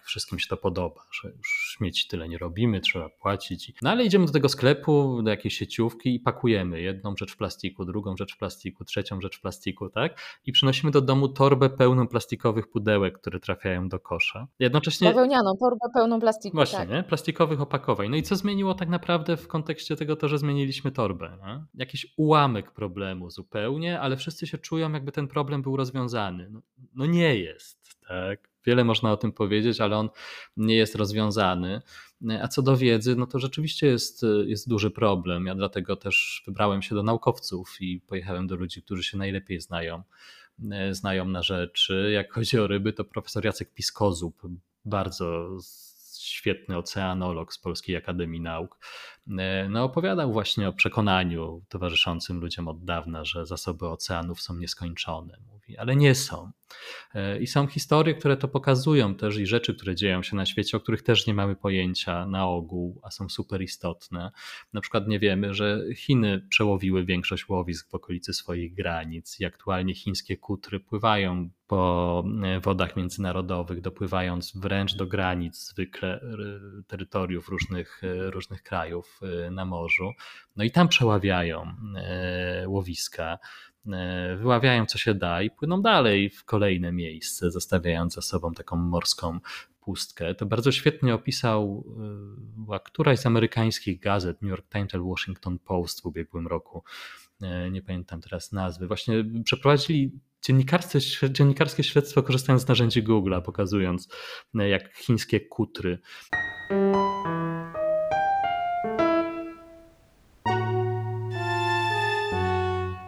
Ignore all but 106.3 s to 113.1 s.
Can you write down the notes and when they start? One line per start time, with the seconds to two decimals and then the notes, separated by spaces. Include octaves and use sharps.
106.33 A#6
106.70 G3
106.94 B5
107.25 E3
107.74 D#5
108.11 G5
108.44 F5
108.84 A3
108.99 E4
110.46 A2 F#4 F#5 A#5
111.36 F4 A5 A6
111.91 G#4
112.32 F#2 F#4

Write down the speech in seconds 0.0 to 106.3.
Wszystkim się to podoba, że już śmieci tyle nie robimy, trzeba płacić. No ale idziemy do tego sklepu, do jakiejś sieciówki i pakujemy jedną rzecz w plastiku, drugą rzecz w plastiku, trzecią rzecz w plastiku, tak? I przynosimy do domu torbę pełną plastikowych pudełek, które trafiają do kosza. Jednocześnie... Bawełnianą torbę pełną plastiku, Właśnie, tak. nie? plastikowych opakowań. No i co zmieniło tak naprawdę w kontekście tego to, że zmieniliśmy torbę. Nie? Jakiś ułamek problemu zupełnie, ale wszyscy się czują, jakby ten problem był rozwiązany. No, no nie jest, tak? Wiele można o tym powiedzieć, ale on nie jest rozwiązany. A co do wiedzy, no to rzeczywiście jest, jest duży problem. Ja dlatego też wybrałem się do naukowców i pojechałem do ludzi, którzy się najlepiej znają, znają na rzeczy. Jak chodzi o ryby, to profesor Jacek Piskozub bardzo świetny oceanolog z Polskiej Akademii Nauk, e, no opowiadał właśnie o przekonaniu towarzyszącym ludziom od dawna, że zasoby oceanów są nieskończone. Mówi, ale nie są. E, I są historie, które to pokazują też i rzeczy, które dzieją się na świecie, o których też nie mamy pojęcia na ogół, a są super istotne. Na przykład nie wiemy, że Chiny przełowiły większość łowisk w okolicy swoich granic i aktualnie chińskie kutry pływają po e, wodach międzynarodowych, dopływając wręcz do granic zwykle terytoriów różnych, e, różnych krajów na morzu. No i tam przeławiają łowiska. E, wyławiają co się da i płyną dalej w kolejne miejsce, zostawiając za sobą taką morską pustkę. To bardzo świetnie opisał e, któraś z amerykańskich gazet, New York Times albo Washington Post w ubiegłym roku. E, nie pamiętam teraz nazwy. Właśnie przeprowadzili dziennikarskie, dziennikarskie śledztwo korzystając z narzędzi Google'a, pokazując jak chińskie kutry